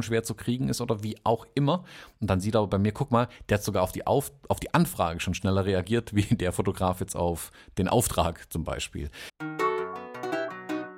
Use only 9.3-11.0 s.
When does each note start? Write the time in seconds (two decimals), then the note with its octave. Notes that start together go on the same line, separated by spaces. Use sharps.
9.40 D#3
9.59 F#2 F#4 A4
9.78 F#2
9.96 B3
10.14 B2
10.23 F#4
10.32 B2 E4 G4
10.50 F#3
10.69 B2 D#4 F#4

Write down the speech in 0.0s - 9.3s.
schwer zu kriegen ist oder wie auch immer. Und dann sieht er aber bei mir, guck mal, der hat sogar auf die, auf, auf die Anfrage schon schneller reagiert, wie der Fotograf jetzt auf den Auftrag zum Beispiel.